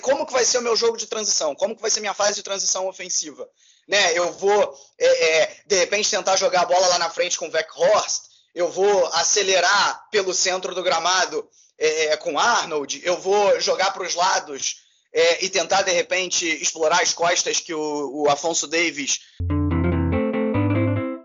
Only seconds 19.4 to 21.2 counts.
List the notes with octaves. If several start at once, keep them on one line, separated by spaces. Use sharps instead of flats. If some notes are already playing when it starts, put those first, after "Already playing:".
Already playing: F2
D3
C3 E3
F3
C3 E3
A3 C4
A3 C4
G#2 B3 D4
D4
C4 E4
D4
C4 E4